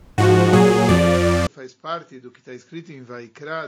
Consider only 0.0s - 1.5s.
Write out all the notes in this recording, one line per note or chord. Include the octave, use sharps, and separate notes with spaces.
G#2 F3 F#4
A#2 F#3 G#4
F2 F3 D5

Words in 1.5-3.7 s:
faz parte do que está escrito em Vaikra